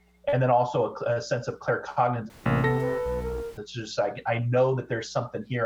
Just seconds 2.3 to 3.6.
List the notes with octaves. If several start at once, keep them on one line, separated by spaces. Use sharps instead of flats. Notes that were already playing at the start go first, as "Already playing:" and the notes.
A1 C3 A#3
B3 A4 A#6
B4
B1
A#4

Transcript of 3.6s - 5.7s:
It's just like, I know that there's something here.